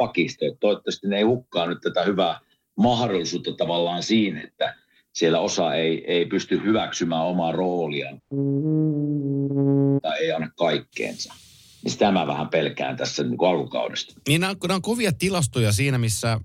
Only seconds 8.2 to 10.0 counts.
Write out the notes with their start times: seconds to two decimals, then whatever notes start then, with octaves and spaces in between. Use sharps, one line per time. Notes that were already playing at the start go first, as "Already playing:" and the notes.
8.32 C#3
8.61 D#3
8.91 D3
9.20 C#3
9.50 C#3